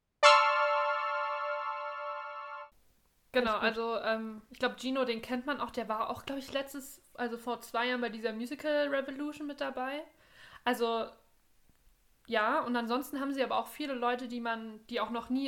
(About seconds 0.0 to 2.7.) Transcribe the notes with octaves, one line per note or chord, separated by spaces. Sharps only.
D5 A5 C6 C#6 E6 F6